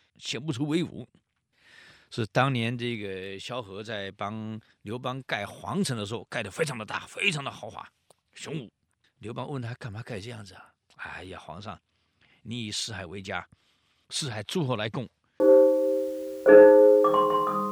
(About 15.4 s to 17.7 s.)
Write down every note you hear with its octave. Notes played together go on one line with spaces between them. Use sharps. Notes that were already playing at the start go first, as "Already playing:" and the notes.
Already playing: D#4 G4 C5
D#4 G#4 C5
D6
C6
C6
D#6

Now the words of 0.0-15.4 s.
显不出威武，是当年这个萧何在帮刘邦盖皇城的时候，盖得非常的大，非常的豪华雄武。刘邦问他干嘛盖这样子啊？哎呀，皇上，你以四海为家，四海诸侯来攻，